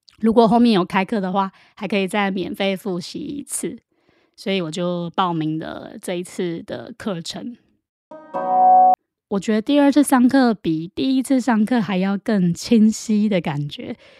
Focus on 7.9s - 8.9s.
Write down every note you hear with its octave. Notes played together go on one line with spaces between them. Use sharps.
D#4
F#3 B3 D#4